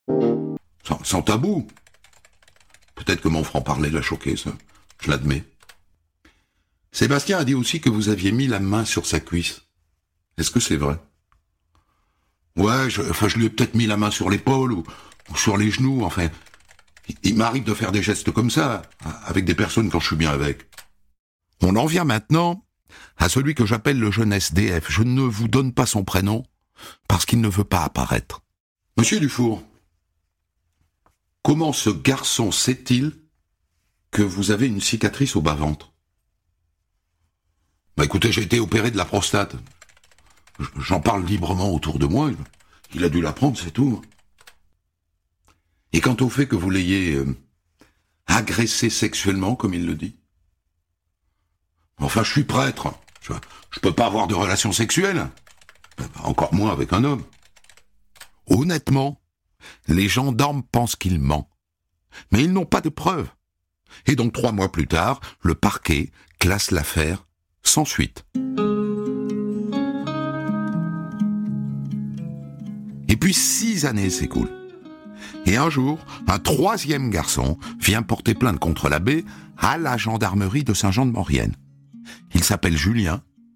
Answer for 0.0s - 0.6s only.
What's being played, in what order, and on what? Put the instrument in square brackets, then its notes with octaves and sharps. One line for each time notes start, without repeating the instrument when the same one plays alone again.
[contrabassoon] C3 [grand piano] D#3 A#3 C#4 G4 A#4
[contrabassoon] A#2